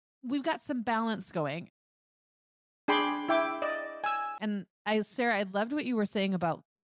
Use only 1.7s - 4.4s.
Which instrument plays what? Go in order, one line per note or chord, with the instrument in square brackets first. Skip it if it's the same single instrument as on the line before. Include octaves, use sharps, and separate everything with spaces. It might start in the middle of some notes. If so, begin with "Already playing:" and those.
[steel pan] D4 G#4 G5 B5 C6 D6
E4 E5 G5 D6
D5 D#5
G#5 E6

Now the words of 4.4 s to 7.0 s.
And I, Sarah, I loved what you were saying about,